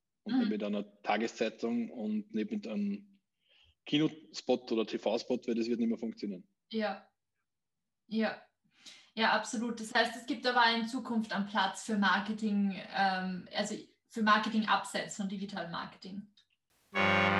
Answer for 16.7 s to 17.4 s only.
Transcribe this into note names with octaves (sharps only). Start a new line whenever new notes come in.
G2 F3 C#5